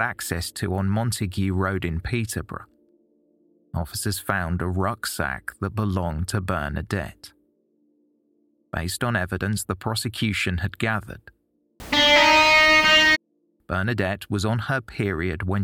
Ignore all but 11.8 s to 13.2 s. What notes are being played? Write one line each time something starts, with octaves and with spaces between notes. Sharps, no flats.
D4
D#4
D#4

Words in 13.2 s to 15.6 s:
Bernadette was on her period when